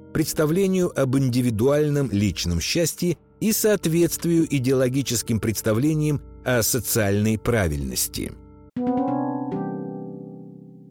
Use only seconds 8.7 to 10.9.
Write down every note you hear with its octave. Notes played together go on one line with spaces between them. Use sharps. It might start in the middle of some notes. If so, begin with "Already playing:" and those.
B3
C4
C#4
C3 D4
E3 G3 A#3 G4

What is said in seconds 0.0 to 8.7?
представлению об индивидуальном личном счастье и соответствию идеологическим представлениям о социальной правильности.